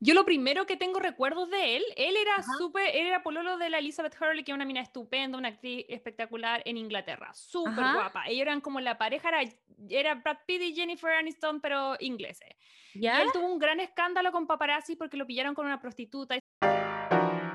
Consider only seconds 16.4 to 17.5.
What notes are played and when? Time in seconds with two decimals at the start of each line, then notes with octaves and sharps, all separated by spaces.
16.62 G#1 G4 D5 F5
17.11 E3 F3 D4 E4 F#4 A#4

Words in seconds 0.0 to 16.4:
Yo lo primero que tengo recuerdos de él, él era súper, él era pololo de la Elizabeth Hurley, que es una mina estupenda, una actriz espectacular en Inglaterra, súper guapa. Ellos eran como la pareja, era, era Brad Pitt y Jennifer Aniston, pero ingleses. Y él tuvo un gran escándalo con paparazzi porque lo pillaron con una prostituta y